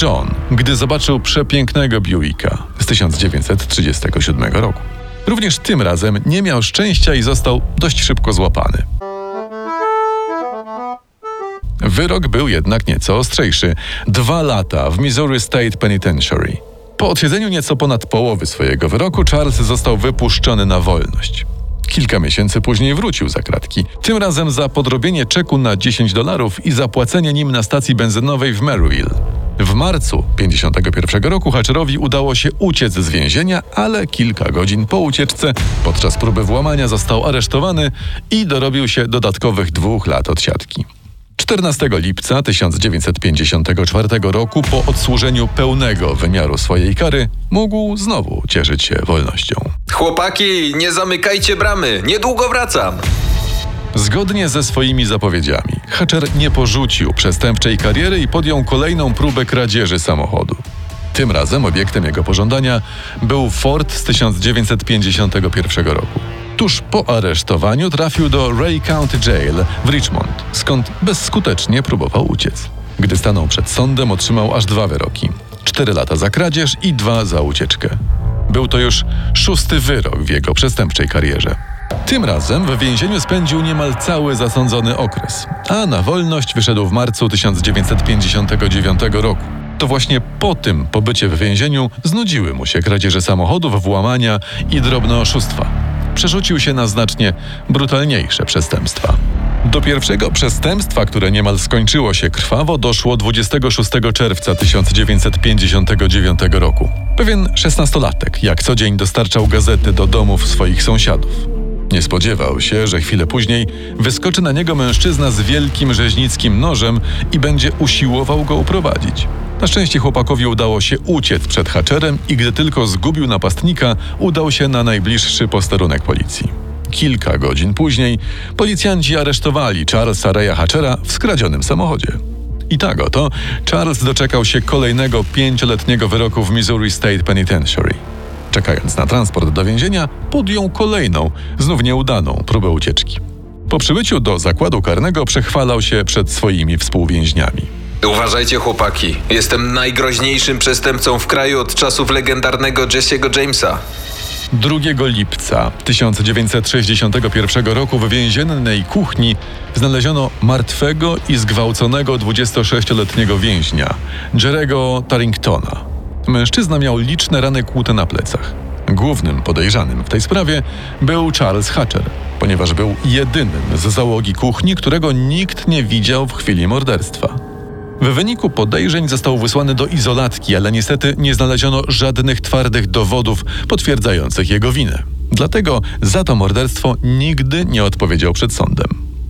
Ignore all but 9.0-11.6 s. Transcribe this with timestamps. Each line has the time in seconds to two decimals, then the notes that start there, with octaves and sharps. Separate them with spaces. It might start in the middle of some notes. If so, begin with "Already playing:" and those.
Already playing: G3
9.34 A3
9.50 A3
9.66 E4
9.81 A4
10.29 E4
10.41 B3
10.52 A3
10.64 A3
10.76 B3
11.24 A4
11.40 G4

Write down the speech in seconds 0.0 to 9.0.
John, gdy zobaczył przepięknego Buicka z 1937 roku. Również tym razem nie miał szczęścia i został dość szybko złapany.